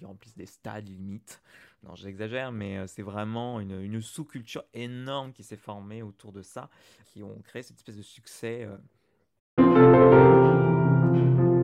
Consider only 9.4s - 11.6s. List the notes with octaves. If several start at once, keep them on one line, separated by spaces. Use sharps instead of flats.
F3 C4
C3 F4 A4
F3 A4 C5
C3 G4 A#4
E3
C3
E3
C3
F3
C3
F3